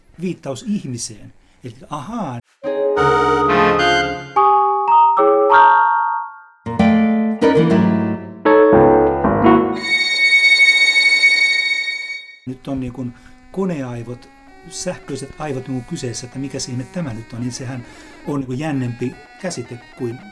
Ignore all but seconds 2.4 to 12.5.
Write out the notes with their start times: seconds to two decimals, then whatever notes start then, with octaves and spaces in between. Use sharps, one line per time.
2.64 C4 D#4 G#4 C#5
2.96 D2 C#3 A#4 F#5 D#6
3.48 G#2 F3 G#3 A3
3.79 F3 F5 F#6 G6
4.36 G4 G#5 C#6 D#6
4.88 A#5 D#6
5.17 E4 G#4 C#5 G5 D6 E6
5.50 A5 A#5 C#6 D#6 F6 G6
6.66 A#2
6.79 G#3 A3 D5 F5 G5
7.41 C#4 D#4 A#4 B4 D5 D#5
7.55 D3 E3 A#3
7.70 G#2 F#3 A3 E4 G4
8.45 D#4 A4 C#5
8.72 C#2 B3 G5
9.24 G#1
9.42 A#3 E4 F#4
9.81 A#6 C#7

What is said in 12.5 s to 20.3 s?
nyt on niin kuin koneaivot, sähköiset aivot niin kyseessä, että mikä ihme tämä nyt on, niin sehän on niin jännempi käsite kuin